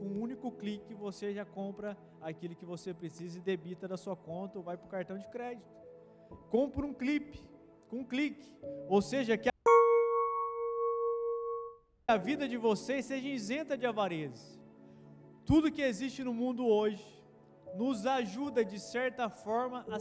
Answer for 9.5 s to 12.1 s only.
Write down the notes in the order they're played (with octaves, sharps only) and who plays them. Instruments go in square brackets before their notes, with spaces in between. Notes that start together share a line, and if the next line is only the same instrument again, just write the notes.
[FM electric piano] A#4 C#6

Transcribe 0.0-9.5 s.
com um único clique você já compra aquilo que você precisa e debita da sua conta ou vai para o cartão de crédito. Compre um clipe com um clique. Ou seja, que